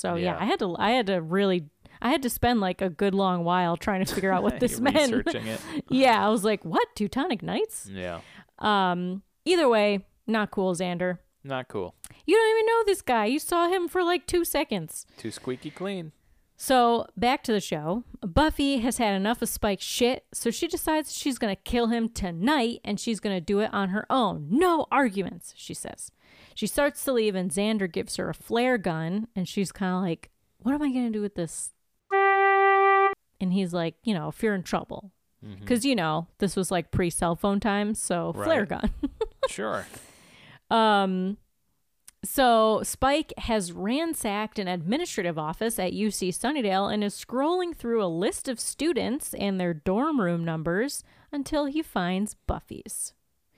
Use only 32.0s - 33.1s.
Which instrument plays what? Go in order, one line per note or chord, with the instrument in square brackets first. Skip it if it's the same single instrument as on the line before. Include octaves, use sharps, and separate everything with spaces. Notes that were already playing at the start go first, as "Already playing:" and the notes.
[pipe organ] G4